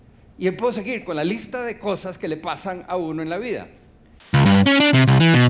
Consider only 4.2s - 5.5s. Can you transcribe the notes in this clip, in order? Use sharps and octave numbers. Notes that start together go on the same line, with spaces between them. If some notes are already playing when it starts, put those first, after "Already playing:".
C#2
G2
C#4
D4
C3
C2
E3
B2